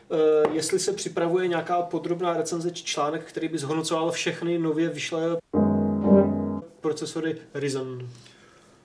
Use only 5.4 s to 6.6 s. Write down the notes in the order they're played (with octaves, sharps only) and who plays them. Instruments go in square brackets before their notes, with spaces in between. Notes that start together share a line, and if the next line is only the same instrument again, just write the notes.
[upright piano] F#2 D#3 G#3 B3
[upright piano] F#2 D#3 G#3 B3 [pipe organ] G3